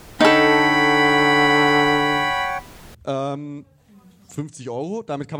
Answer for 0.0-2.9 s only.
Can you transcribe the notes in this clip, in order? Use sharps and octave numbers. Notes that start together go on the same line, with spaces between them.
D3 D#4 A4 C#5 F#5 G5 B5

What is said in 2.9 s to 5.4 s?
ähm, 50 Euro, damit kann